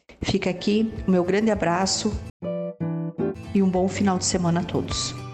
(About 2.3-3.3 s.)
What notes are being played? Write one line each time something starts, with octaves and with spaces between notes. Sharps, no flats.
F3 B4 D5
E3 D4
E2 A3 D4 F4 G4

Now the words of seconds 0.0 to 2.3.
Fica aqui o meu grande abraço